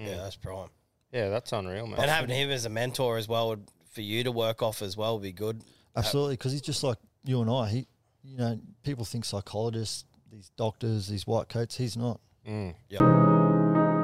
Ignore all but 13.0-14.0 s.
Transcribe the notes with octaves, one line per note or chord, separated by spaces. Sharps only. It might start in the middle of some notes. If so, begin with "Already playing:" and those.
Already playing: C3 E3 G#3 C#4 D#4
D#4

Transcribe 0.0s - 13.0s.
Yeah, that's prime. Yeah, that's unreal, man. And having him as a mentor as well would, for you to work off as well would be good. Absolutely, because he's just like you and I. He, you know, people think psychologists, these doctors, these white coats. He's not. Mm. Yep.